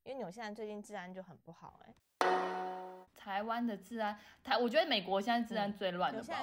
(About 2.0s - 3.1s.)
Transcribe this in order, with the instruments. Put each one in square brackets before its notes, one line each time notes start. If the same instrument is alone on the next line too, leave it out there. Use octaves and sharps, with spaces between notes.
[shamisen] F#3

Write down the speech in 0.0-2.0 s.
因为纽西兰最近治安就很不好哎。